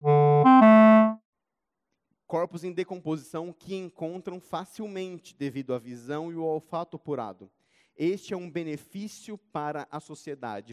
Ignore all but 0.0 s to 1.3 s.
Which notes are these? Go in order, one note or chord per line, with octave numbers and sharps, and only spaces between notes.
D3
C4
A3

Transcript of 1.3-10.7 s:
Corpos em decomposição que encontram facilmente devido à visão e o olfato apurado. Este é um benefício para a sociedade.